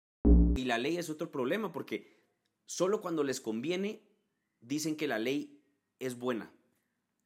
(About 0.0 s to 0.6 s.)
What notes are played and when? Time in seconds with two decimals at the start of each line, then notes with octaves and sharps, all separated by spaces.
0.25 A#1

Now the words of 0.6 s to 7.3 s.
Y la ley es otro problema, porque solo cuando les conviene dicen que la ley es buena.